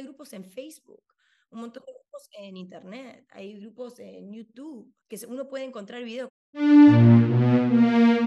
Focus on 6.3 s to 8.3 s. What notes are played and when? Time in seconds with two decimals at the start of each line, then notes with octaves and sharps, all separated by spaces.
6.53 D4
6.86 A#2
7.25 B2
7.67 A#3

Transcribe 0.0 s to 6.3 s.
grupos en Facebook, un montón de grupos en Internet, hay grupos en YouTube, que uno puede encontrar videos,